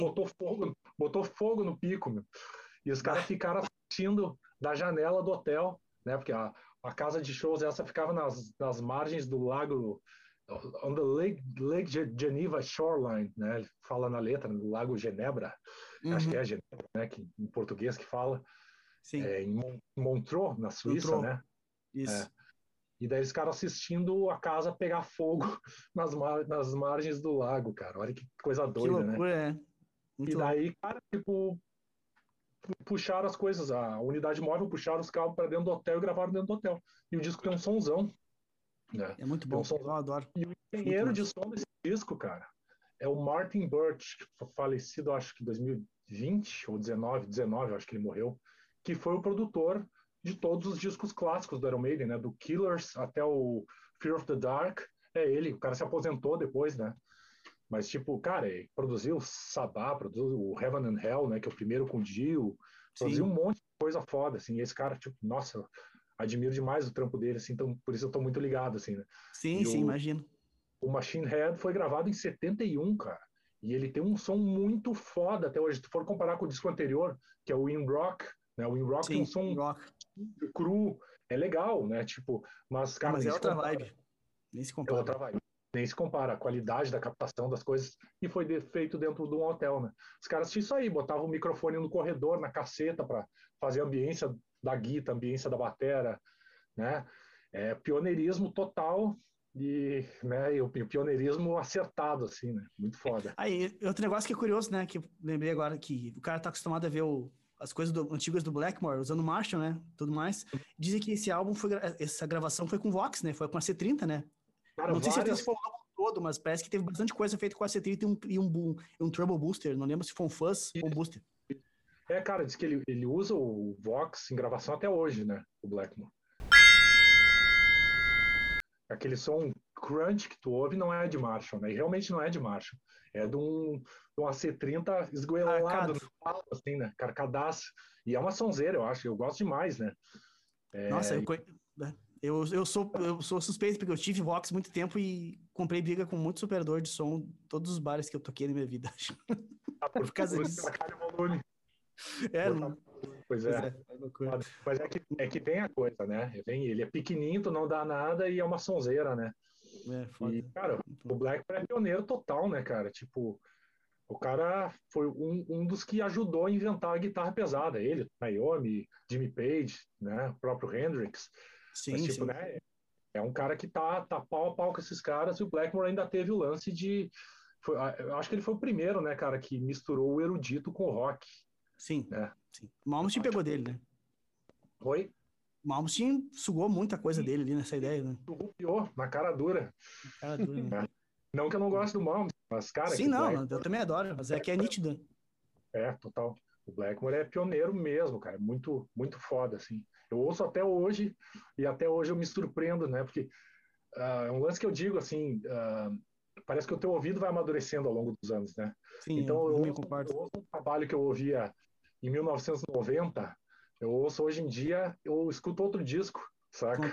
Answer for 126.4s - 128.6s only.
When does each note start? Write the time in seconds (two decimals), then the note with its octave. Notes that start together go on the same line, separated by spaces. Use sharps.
126.52 F6 G#6 B6 C7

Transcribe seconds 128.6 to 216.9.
Aquele som crunch que tu ouve não é de Marshall, né? E realmente não é de Marshall. É de um, de um AC30 esgoelado no assim, né? Carcadaço. E é uma sonzeira, eu acho. Eu gosto demais, né? É... Nossa, eu, né? eu, eu, sou, eu sou suspeito porque eu tive Vox muito tempo e comprei briga com muito superador de som todos os bares que eu toquei na minha vida. Ah, por, por causa disso. É, não... Pois é. é, é Mas é que, é que tem a coisa, né? Vem, ele é pequenininho, tu não dá nada e é uma sonzeira, né? É, foda. E, cara, o Black é pioneiro total, né, cara? Tipo, o cara foi um, um dos que ajudou a inventar a guitarra pesada. Ele, Naomi, Jimmy Page, né? O próprio Hendrix. Sim, Mas, tipo, sim. né? É um cara que tá, tá pau a pau com esses caras e o Blackmore ainda teve o lance de. Foi, eu acho que ele foi o primeiro, né, cara, que misturou o erudito com o rock. Sim. Né? sim. O Malmsteen pegou dele, né? Oi? O Malmsteen sugou muita coisa dele ali nessa ideia, né? Rupiou na cara dura. Na cara dura, né? Não que eu não goste do Malmsteen, mas, cara... Sim, não, Blackmore... eu também adoro, mas é que é nítido. É, total. O Blackmore é pioneiro mesmo, cara. Muito, muito foda, assim. Eu ouço até hoje, e até hoje eu me surpreendo, né? Porque uh, é um lance que eu digo, assim... Uh, parece que o teu ouvido vai amadurecendo ao longo dos anos, né? Sim, então, eu, eu, ouço, eu ouço um trabalho que eu ouvia em 1990, eu ouço hoje em dia, eu escuto outro disco, saca?